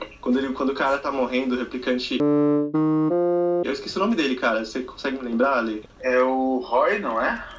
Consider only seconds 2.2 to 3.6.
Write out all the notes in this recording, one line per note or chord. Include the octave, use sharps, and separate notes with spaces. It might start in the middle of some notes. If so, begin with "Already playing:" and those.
Already playing: D3
D#3
F3